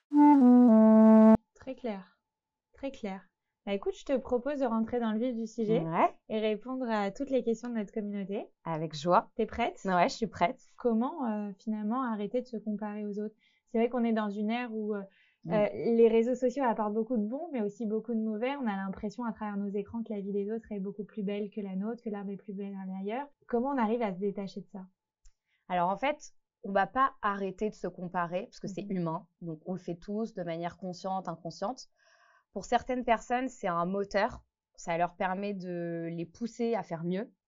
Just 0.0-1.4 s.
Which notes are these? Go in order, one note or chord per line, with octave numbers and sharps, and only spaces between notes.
D4
C#4
B3
A3